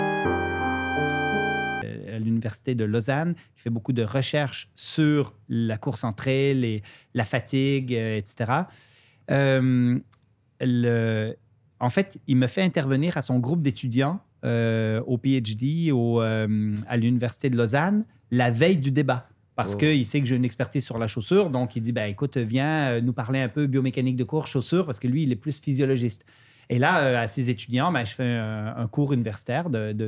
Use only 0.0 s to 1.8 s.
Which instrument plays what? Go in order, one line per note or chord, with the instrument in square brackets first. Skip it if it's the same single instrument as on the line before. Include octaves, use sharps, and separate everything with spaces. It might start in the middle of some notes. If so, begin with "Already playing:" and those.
Already playing: [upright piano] D#3 G3 [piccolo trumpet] G#5
[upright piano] F2 [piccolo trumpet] G5
[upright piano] C4
D3
G#3